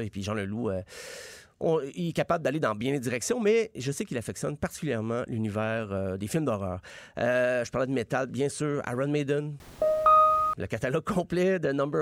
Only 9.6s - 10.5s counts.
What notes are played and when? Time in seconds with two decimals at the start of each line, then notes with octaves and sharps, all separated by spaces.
9.82 D#5
10.06 D#6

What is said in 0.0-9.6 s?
Et puis Jean Leloup, euh, on- il est capable d'aller dans bien des directions, mais je sais qu'il affectionne particulièrement l'univers euh, des films d'horreur. Euh, je parlais de métal, bien sûr, Iron Maiden,